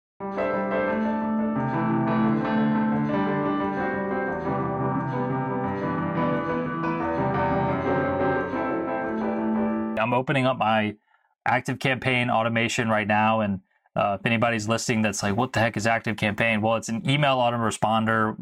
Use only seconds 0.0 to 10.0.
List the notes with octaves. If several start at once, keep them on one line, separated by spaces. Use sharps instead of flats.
G3
D4 A4 C5 E5
G3
D4 A4 C5 E5
A3
D4 A4
A3
D4 A4
C3
E3 A3 E4
C3
E3 A3 E4
D3
A3 C4
D3
A3 C4
D3
G3 D4
D3
G3 D4
G3
C4 F#4
G3
C4 F#4
E2
C3 E3 G3
E2
C3 E3 G3
C3
G3 B3
C3
G3 B3
G2
E3 B3 D4
G2
E3 B3 D4
E3
B3 E4 B4
E3
B3 E4 B4
E2
C3 G3
E2
C3 G3
F#2
D3 F#3 C4 G4
F#2
D3 F#3 C4 G4
F#3
C4 E4 A4 E5
F#3
C4 E4 A4 E5
A3
E4 G4 B4 D5
A3
E4 G4 B4 D5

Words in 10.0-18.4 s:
I'm opening up my active campaign automation right now, and uh, if anybody's listening that's like, what the heck is Active Campaign? Well, it's an email autoresponder.